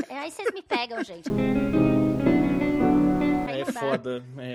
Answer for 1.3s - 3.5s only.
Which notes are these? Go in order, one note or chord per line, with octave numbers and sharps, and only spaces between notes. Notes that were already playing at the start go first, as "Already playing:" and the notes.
Already playing: C3 E3 G#3
C4
C#4
C3 E3 G#3 D#4
C#4
D3 F#3 B3 D4 E4
C#4
D4
D3 F#3 B3 E4
D4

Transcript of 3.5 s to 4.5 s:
Aí é não dá. foda. É.